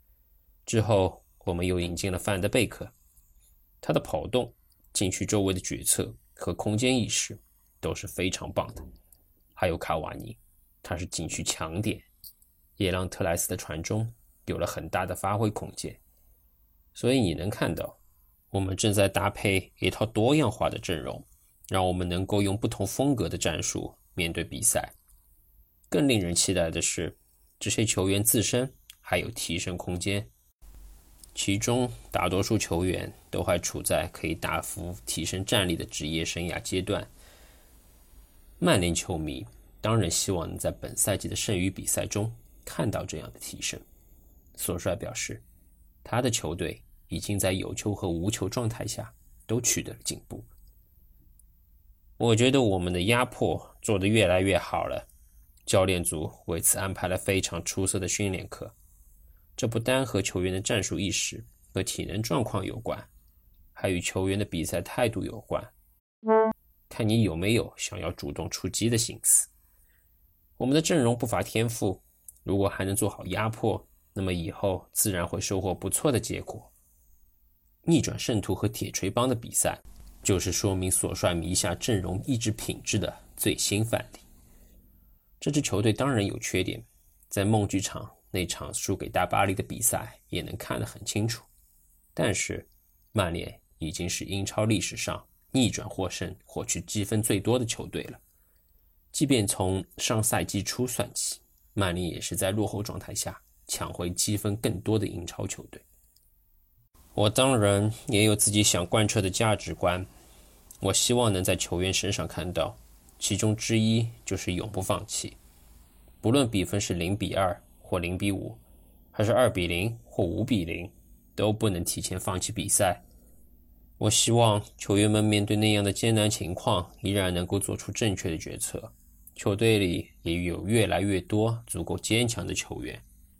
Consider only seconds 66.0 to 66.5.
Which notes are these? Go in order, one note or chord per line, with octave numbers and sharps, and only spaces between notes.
A3